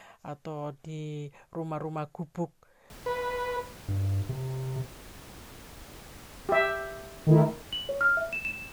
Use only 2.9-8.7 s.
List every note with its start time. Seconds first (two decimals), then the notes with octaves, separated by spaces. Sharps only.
3.06 B4
3.88 G2
4.29 C3
6.49 G4 E5
7.27 D#3 A3 E4
7.73 F#7
7.89 C#5
8.01 F6
8.17 E5
8.33 E7
8.45 E7